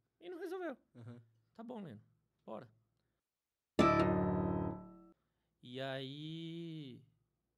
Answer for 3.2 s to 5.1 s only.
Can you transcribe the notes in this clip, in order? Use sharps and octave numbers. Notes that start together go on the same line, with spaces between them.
D1 E4 D5 D#5 E6
F#2